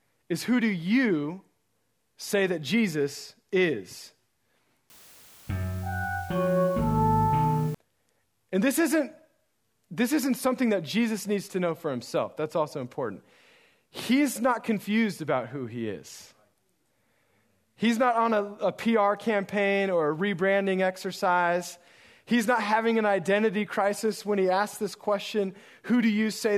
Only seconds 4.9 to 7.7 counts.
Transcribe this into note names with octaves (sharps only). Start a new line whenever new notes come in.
F#2
F#5 G5
F3 F#4 C#5
G#1 A#3 A4
B2 D#3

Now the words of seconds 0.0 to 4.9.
is who do you say that Jesus is?